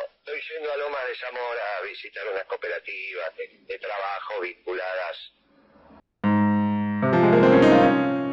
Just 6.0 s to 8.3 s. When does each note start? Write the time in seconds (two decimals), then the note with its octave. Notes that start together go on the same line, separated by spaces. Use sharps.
6.24 G#2
7.02 C3
7.13 F3
7.23 G#3
7.33 A#3
7.43 C4
7.52 C#4
7.62 D#4
7.72 F4
7.82 C#4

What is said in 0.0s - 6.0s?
estoy yendo a Lomas de Zamora a visitar unas cooperativas de trabajo vinculadas